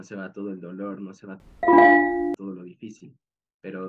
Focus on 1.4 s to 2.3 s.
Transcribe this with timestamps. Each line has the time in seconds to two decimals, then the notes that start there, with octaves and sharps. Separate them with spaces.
1.63 F5
1.68 F4
1.73 D4
1.78 F5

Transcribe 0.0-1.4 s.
se va todo el dolor, no se va